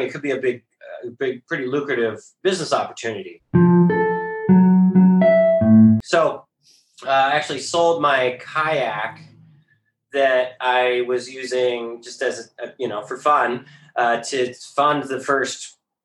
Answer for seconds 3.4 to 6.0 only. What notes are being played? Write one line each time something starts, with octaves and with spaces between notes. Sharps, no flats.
F3
A4
F#3
F#3
E5
A2